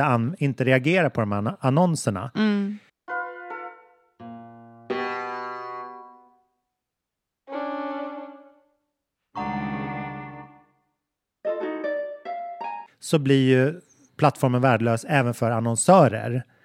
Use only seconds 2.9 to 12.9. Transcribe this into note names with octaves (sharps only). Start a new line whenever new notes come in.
F4 B4 F5
A4 F5
A#2
B2 B3 G4
C#4 D4
C#2 D#3 G3 G#3 D4 F#5 A#5 C#6
F4 A4 D#5
D#4 E4 F#4 A4
D5
E5 F5
G#5 A#5